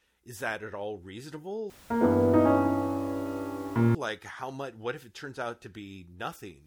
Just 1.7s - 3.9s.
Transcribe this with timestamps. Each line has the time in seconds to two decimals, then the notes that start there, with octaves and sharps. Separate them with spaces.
1.90 A#3
2.01 G2 E3 B3
2.34 D#4
2.45 C#4
3.76 A#2